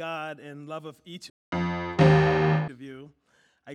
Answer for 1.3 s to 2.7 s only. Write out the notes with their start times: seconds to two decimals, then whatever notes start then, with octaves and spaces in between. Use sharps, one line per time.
1.52 F2
1.99 G#1 D#2 G4